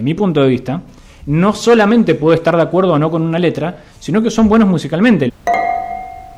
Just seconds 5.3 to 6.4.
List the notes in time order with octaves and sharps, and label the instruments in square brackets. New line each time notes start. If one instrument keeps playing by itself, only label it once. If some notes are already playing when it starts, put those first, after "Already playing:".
[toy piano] F5
F#5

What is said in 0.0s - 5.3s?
mi punto de vista. No solamente puedo estar de acuerdo o no con una letra, sino que son buenos musicalmente.